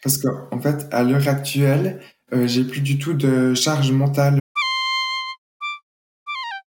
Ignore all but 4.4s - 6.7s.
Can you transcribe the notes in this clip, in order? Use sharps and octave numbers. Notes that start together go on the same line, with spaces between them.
D6
C6
D6
D6
C6
A#5
G5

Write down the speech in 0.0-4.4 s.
Parce qu'en en fait, à l'heure actuelle, euh, j'ai plus du tout de charge mentale